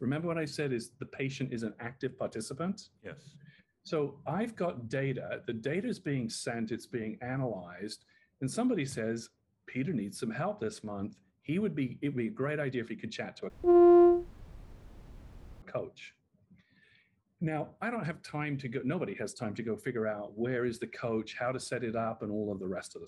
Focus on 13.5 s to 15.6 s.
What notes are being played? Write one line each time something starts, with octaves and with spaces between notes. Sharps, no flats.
F4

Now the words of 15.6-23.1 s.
coach. Now, I don't have time to go, nobody has time to go figure out where is the coach, how to set it up, and all of the rest of the